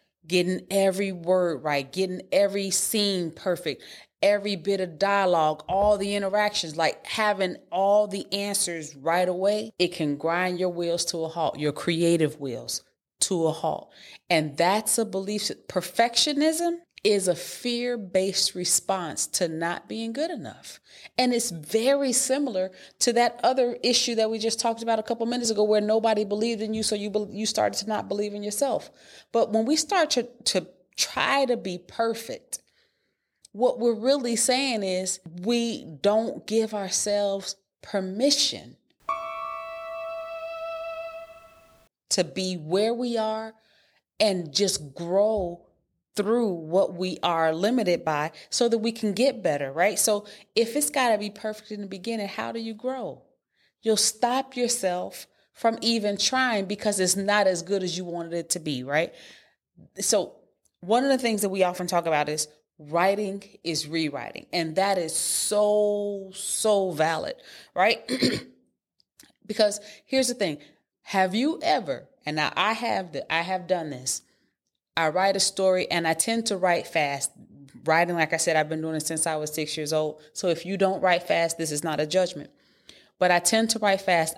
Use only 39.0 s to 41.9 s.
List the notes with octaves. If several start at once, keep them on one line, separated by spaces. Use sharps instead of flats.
E5 C#6 D6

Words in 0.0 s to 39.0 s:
getting every word right, getting every scene perfect, every bit of dialogue, all the interactions, like having all the answers right away, it can grind your wheels to a halt, your creative wheels to a halt. And that's a belief. Perfectionism is a fear based response to not being good enough. And it's very similar to that other issue that we just talked about a couple minutes ago where nobody believed in you. So you, be, you started to not believe in yourself. But when we start to, to try to be perfect, what we're really saying is we don't give ourselves permission